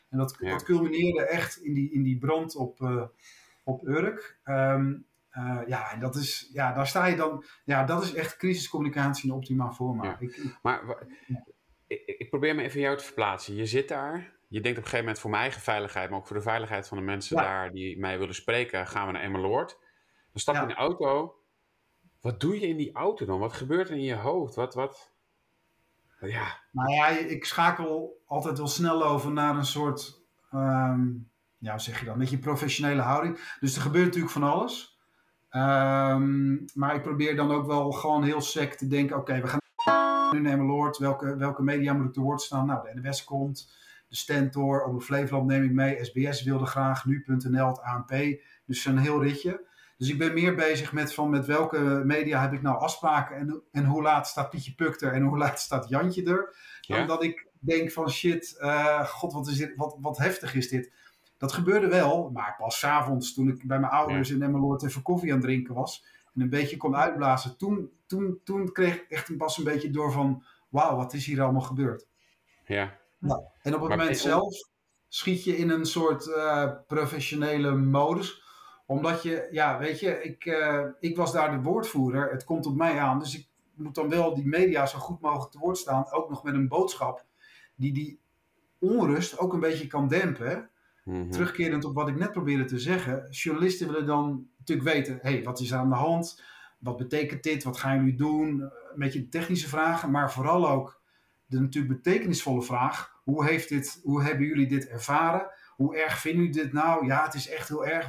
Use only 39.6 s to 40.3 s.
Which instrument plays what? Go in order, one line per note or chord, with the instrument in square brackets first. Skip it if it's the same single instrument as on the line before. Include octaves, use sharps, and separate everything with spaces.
[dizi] A#5
[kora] C#4 E4 [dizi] C#6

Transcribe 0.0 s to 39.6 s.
En dat, ja. dat culmineerde echt in die, in die brand op, op Urk. Um, ja, en dat is, ja, daar sta je dan. Ja, dat is echt crisiscommunicatie in optimaal formaat. Ja. Ik, ik, maar ja. ik, ik probeer me even jou te verplaatsen. Je zit daar je denkt op een gegeven moment voor mijn eigen veiligheid, maar ook voor de veiligheid van de mensen ja. daar die mij willen spreken, gaan we naar Emmeloord. Dan stap je in de auto. Wat doe je in die auto dan? Wat gebeurt er in je hoofd? Wat, wat? Ja. Nou ja, ik schakel altijd wel snel over naar een soort, um, ja, hoe zeg je dat, een beetje professionele houding. Dus er gebeurt natuurlijk van alles. Um, maar ik probeer dan ook wel gewoon heel sec te denken, oké, we gaan